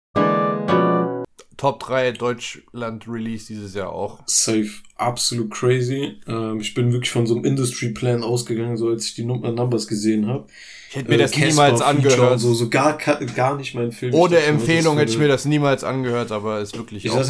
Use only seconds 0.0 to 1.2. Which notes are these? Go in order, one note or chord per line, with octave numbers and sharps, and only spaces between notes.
D3 E3 G#3 A#3 D5
B2 F3 B3 C#4 D5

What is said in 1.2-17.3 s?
Top 3 Deutschland-Release dieses Jahr auch. Safe, absolut crazy. Ähm, ich bin wirklich von so einem Industry Plan ausgegangen, so als ich die Num äh, Numbers gesehen habe. Ich hätte mir das niemals angehört. So, so gar, gar nicht mein Film. Ohne dachte, Empfehlung hätte ich mir das niemals angehört, aber ist wirklich Ich ein was